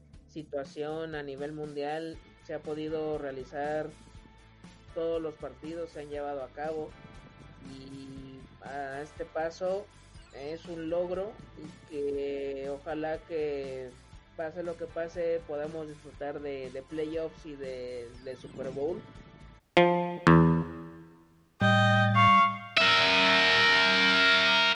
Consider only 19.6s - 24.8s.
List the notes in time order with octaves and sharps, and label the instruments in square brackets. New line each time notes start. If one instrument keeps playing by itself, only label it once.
[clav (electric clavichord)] F3
E2
[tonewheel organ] A2 A6 [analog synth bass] G3 [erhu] D#5 [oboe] G5
[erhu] F5 [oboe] C#6
[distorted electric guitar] A#4 E5